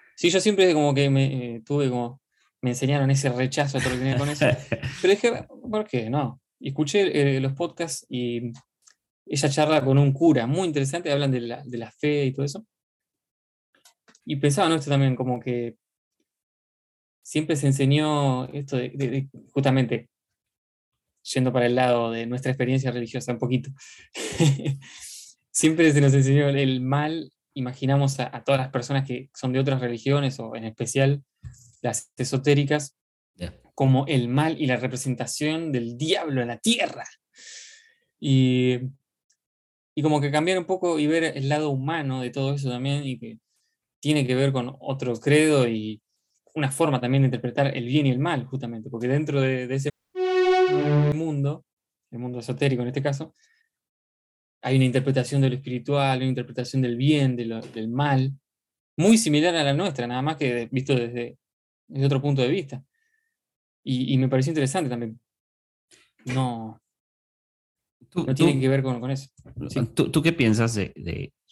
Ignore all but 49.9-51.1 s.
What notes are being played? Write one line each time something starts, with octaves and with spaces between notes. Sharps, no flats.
F#4
D3